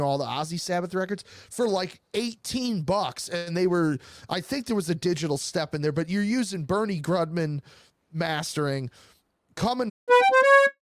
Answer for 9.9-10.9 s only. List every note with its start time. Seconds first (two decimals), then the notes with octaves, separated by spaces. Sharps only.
10.10 B4
10.21 G5
10.32 C5
10.43 C#5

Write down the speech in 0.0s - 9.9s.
all the ozzy sabbath records for like 18 bucks. And they were i think there was a digital step in there but you're using bernie grundman mastering coming